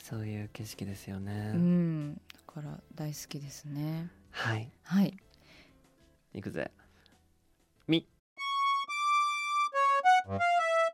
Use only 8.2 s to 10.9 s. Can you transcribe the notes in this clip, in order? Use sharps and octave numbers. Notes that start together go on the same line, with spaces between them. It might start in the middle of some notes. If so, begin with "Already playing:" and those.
C#6
D6
C#5
F#5
G2
F5
E5